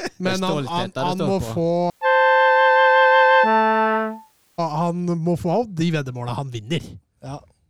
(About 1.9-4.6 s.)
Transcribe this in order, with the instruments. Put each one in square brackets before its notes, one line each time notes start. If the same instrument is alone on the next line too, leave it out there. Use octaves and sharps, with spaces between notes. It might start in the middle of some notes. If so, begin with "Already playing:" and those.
[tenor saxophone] C5 [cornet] A5
[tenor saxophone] A3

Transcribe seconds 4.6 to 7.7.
han må få de veddemåla han vinner. Ja.